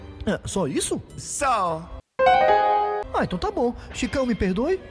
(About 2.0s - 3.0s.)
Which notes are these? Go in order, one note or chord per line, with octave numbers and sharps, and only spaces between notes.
C5
F#5
G5
D#5
G#4